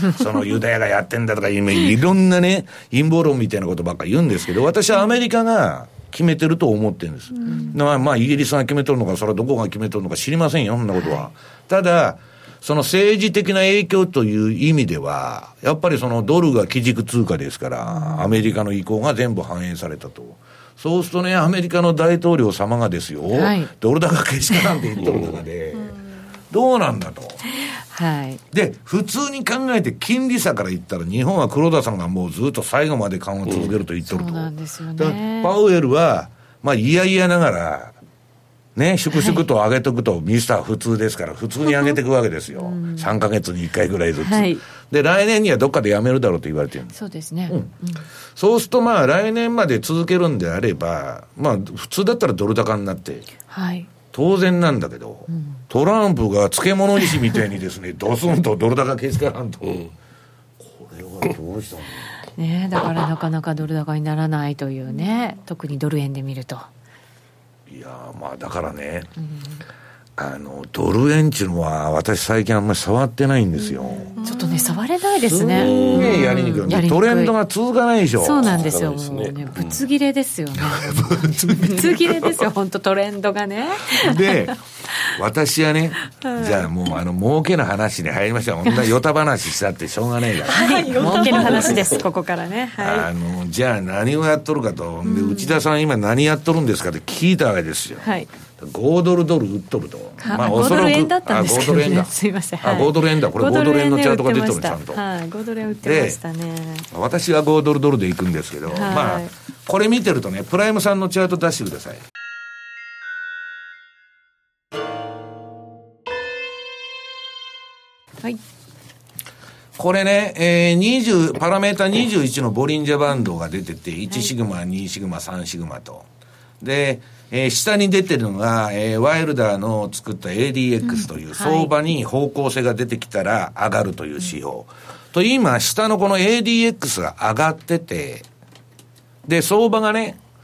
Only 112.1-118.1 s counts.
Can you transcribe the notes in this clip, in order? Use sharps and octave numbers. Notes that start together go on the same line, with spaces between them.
F6 G#6 A#6 E7 F7
C7
F#6 G6
A2 D#3 A#3 D5 F5 F#5
B4 C5 A6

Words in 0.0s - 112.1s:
そのユダヤがやってんだとか、今いろんなね、陰謀論みたいなことばっかり言うんですけど、私はアメリカが決めてると思ってるんです。まあ、まあ、イギリスが決めとるのか、それはどこが決めとるのか知りませんよ、そんなことは。ただ、その政治的な影響という意味では、やっぱりそのドルが基軸通貨ですから、アメリカの意向が全部反映されたと。そうするとね、アメリカの大統領様がですよ、はいドル高けしかなんて言っとる中で、どうなんだと。はい。で、普通に考えて金利差から言ったら、日本は黒田さんがもうずっと最後まで緩和続けると言っとると。そうなんですよねパウエルは、まあ、いやいやながら、ね、粛々と上げとくと、ミスター普通ですから、普通に上げていくわけですよ。3ヶ月に1回ぐらいずつ。はいで、来年にはどっかでやめるだろうと言われてるんです。そうですね。そうすると、まあ、来年まで続けるんであれば、まあ、普通だったらドル高になって、はい。当然なんだけど、トランプが漬物石みたいにですね、ドスンとドル高けしからんと。これはどうしたの？ねだからなかなかドル高にならないというね、特にドル円で見ると。いやーまあだからね、あの、ドル円っていうのは私最近あんまり触ってないんですよ。ちょっとね、触れないですすね。んげえやりにくい。トレンドが続かないでしょ。そうなんですよ。もうねね、ぶつ切れですよね。ぶつ切れですよ、本当トレンドがね。で、私はね、じゃあもうあの、儲けの話に入りました。こんなヨタ話したってしょうがないから。はい、儲けの話です、 ここからね。はあの、じゃあ何をやっとるかと。で、内田さん今何やっとるんですかって聞いたわけですよ。い。はい。5ドルドル売っとると。あ5ドル円だったんですけどね。あ5ドル円だ。すいません。あ、5ドル円だ。これ5ドル円のチャートが出てる、ちゃんと。はい、5ドル円売ってましたね。私は5ドルドルで行くんですけど、まあ、これ見てるとね、プライムさんのチャート出してください。